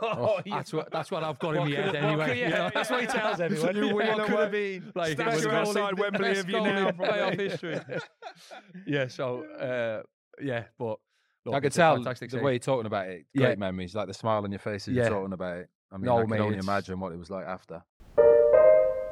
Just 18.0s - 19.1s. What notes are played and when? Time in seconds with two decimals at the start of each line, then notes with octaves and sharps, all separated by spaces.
18.18 A#4 D5
18.53 C5 D#5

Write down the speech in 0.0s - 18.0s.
Oh, That's what that's what I've got in my head anyway. could- you know? yeah, That's what he tells everyone. You win What could have been? Like, it Statue was outside Wembley of you now, playoff history. yeah, so uh, yeah, but look, I could tell the way you're talking about it. Great Yeah. memories, like the smile on your face as Yeah. you're talking about it. I mean, No, I can mate, only it's- imagine what it was like after.